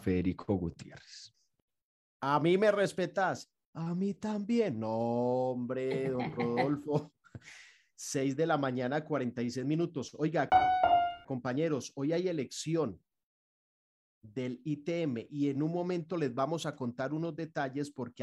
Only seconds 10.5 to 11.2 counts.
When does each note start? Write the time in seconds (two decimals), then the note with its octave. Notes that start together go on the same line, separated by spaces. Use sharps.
10.52 F#5
10.83 F5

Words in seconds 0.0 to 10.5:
Federico Gutiérrez. A mí me respetas. A mí también. No, hombre, don Rodolfo. Seis de la mañana, 46 minutos. Oiga,